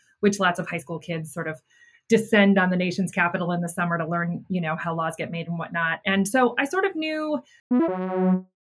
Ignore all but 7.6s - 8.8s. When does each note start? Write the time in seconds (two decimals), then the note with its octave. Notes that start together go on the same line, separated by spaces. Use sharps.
7.71 B3
7.79 E4
7.88 F#3